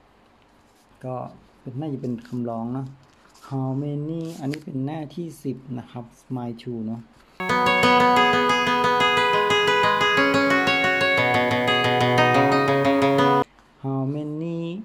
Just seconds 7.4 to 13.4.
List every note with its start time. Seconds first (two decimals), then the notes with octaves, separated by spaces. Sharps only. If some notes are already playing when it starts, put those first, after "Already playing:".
Already playing: F#3 C#5
7.49 B3
7.66 C#5
7.83 B3
8.00 B3
8.16 G#4
8.33 B3
8.49 G#4
8.67 B3
8.84 B3
9.00 G#4
9.17 B4
9.33 G#3
9.50 G#4
9.67 B4
9.83 G#3
10.01 G#4
10.17 C#4
10.34 C#4
10.50 F#4
10.67 C#5
10.84 F#4
11.01 C#5
11.17 B2
11.34 B2
11.51 B2
11.67 G#4
11.84 B2
12.00 B2
12.18 D#4
12.34 C#3
12.52 D#4
12.68 C#3
12.85 C#3
13.02 C#3
13.18 B3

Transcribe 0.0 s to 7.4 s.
ก็น่าจะเป็นคำร้องเนาะ how many อันนี้เป็นหน้าที่ 10 นะครับ smile to เนาะ